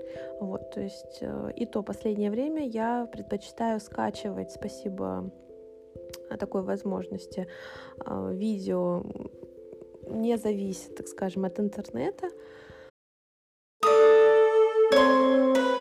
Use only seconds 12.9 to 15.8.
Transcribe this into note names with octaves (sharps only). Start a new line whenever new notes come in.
A4 D5 D#6
C4 C#5 C6
B4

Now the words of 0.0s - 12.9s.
Вот, то есть э, и то последнее время я предпочитаю скачивать, спасибо такой возможности, э, видео не зависит, так скажем, от интернета